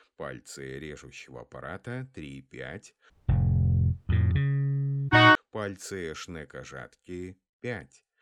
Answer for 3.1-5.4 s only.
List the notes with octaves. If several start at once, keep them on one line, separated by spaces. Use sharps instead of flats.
F1 A2
F2 A2
C#3
A#2 D#4 F#4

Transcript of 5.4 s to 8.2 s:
Пальцы шнека-жатки 5.